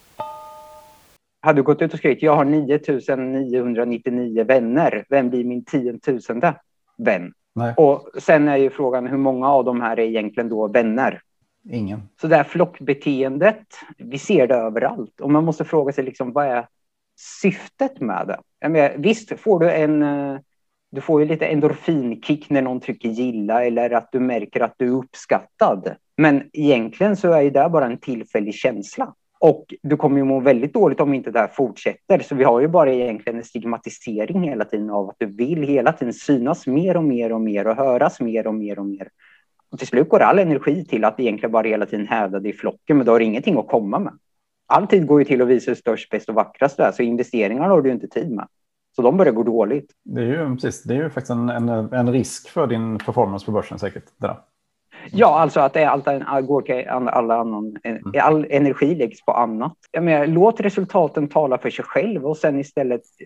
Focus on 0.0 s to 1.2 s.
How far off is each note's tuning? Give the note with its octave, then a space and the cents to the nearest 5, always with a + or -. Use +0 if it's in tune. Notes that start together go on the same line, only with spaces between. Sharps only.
D#5 -25 A5 +0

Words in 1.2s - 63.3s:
Hade du gått ut och skrikit jag har 9999 vänner, vem blir min tiotusende vän? Nej. Och sen är ju frågan hur många av de här är egentligen då vänner? Ingen. Så det här flockbeteendet, vi ser det överallt och man måste fråga sig liksom vad är syftet med det. Menar, visst får du en eh, du får ju lite endorfinkick när någon trycker gilla eller att du märker att du är uppskattad. Men egentligen så är det bara en tillfällig känsla. Och du kommer ju må väldigt dåligt om inte det här fortsätter. Så vi har ju bara egentligen en stigmatisering hela tiden av att du vill hela tiden synas mer och mer och mer och höras mer och mer och mer. Och till slut går all energi till att egentligen bara hela tiden hävda dig i flocken, men du har ingenting att komma med. All tid går ju till att visa hur störst, bäst och vackrast du är, så investeringar har du inte tid med. Så de börjar gå dåligt. Det är ju, precis, det är ju faktiskt en, en, en risk för din performance på börsen säkert. Det Ja, alltså att det är allt går alla annan, mm. all energi läggs på annat. Jag menar, låt resultaten tala för sig själv och sen istället,